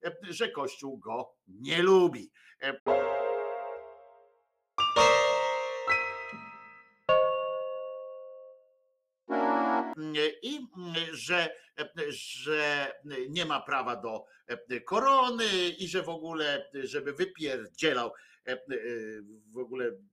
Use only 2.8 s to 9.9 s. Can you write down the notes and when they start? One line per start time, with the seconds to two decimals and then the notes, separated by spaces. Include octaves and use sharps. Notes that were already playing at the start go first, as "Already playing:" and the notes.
2.86 G#4 A#4 C5 C#5 E5 F5
4.78 D6 F7
4.96 A#4 C5 D5 E5 C#6 D#6
5.87 E6 B6 D#7
7.09 C5 D#5 C#6 F7
9.30 A#3 C#4 D4 E4 F#4 A#4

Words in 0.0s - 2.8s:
że Kościół go nie lubi.